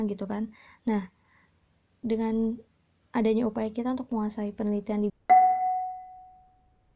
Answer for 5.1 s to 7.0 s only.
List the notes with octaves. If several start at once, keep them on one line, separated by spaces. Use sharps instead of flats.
F#5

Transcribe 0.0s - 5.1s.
gitu kan. Nah, dengan adanya upaya kita untuk menguasai penelitian di